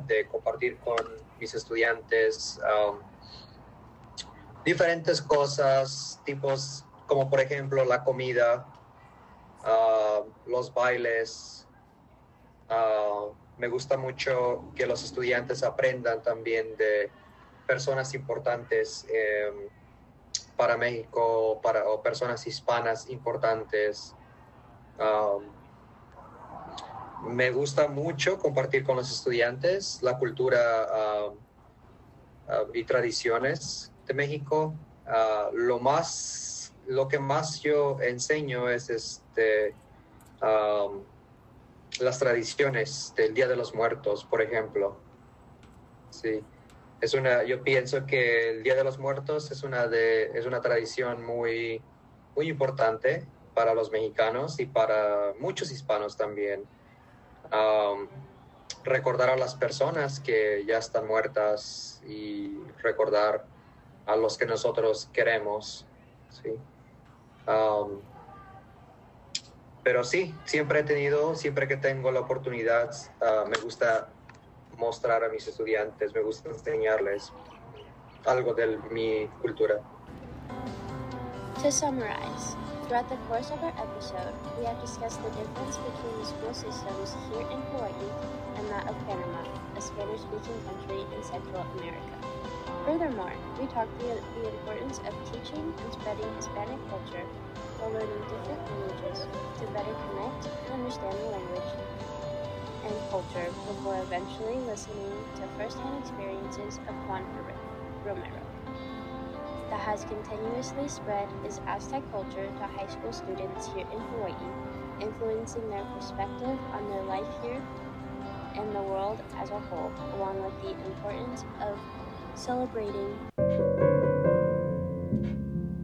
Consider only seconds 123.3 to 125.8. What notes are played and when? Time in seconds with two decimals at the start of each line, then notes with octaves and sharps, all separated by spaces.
123.38 F#1 C5 D5
123.59 B4 C#5
123.78 C5
123.81 D3 B4 C#5
124.02 B4 C#5
124.24 F3 C5 D5
124.68 F2
125.12 C#2
125.54 F3